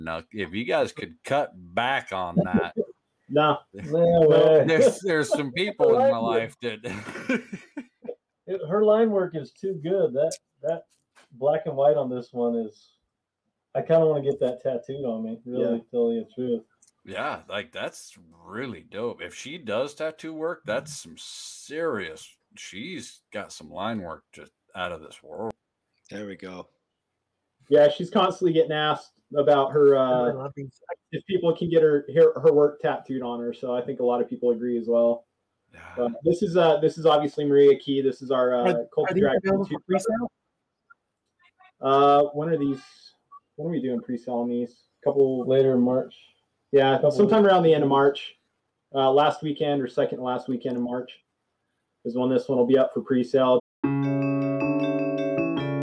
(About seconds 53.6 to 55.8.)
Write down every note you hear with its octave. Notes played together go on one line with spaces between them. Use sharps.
C#3 C#4
G4 C#5 E5
C#4
G4 C#5 E5
D3 C#4
G4 C#5 E5
C#4
G4 C#5 E5
E3 C#4
C#3 F4 A4 D5